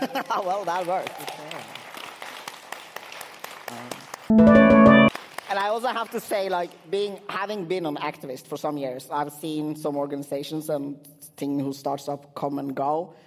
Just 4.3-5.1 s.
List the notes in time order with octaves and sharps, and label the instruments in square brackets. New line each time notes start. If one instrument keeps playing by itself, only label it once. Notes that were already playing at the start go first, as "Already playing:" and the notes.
Already playing: [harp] A3
[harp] E3 [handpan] B4
[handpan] D5
[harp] C#4 [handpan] C#5
[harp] A3 [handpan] C#5
[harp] C#3 [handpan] D5